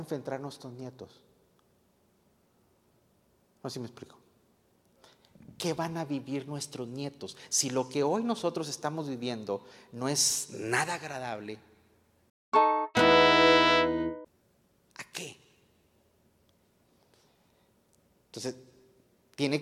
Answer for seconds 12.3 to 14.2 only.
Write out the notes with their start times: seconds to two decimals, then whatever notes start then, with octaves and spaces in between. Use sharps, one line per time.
12.53 D#4 A4 C#6
12.97 E2 B3 D#4 E4 B4 F#5